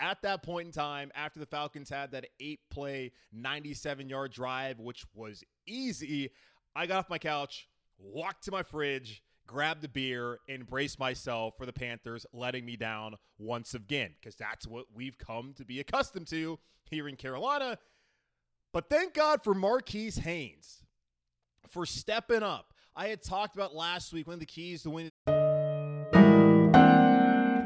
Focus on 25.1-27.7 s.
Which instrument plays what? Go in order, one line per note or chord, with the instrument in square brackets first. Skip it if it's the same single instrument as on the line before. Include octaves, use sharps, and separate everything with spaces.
[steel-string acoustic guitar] D3 [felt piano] D#5
[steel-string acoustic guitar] A2 E4 F#4 [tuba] E3 [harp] G3 G#3 A#4
[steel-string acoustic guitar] A#3 [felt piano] C4 D4 F#5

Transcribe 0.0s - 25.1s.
At that point in time, after the Falcons had that eight play, 97 yard drive, which was easy, I got off my couch, walked to my fridge, grabbed a beer, and braced myself for the Panthers letting me down once again, because that's what we've come to be accustomed to here in Carolina. But thank God for Marquis Haynes for stepping up I had talked about last week one of the keys to winning